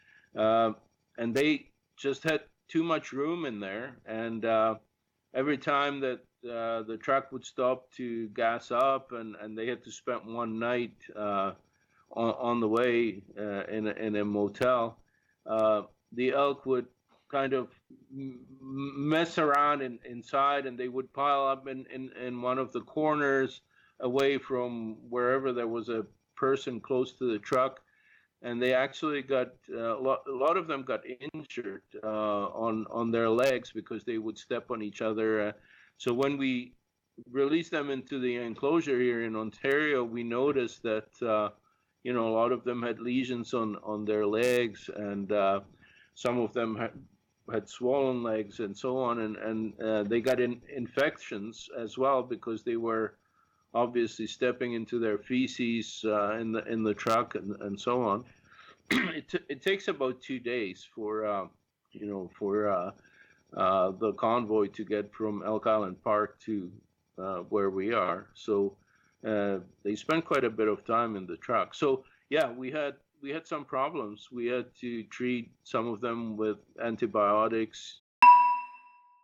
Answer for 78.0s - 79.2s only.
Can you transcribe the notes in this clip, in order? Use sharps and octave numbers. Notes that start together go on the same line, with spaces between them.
B5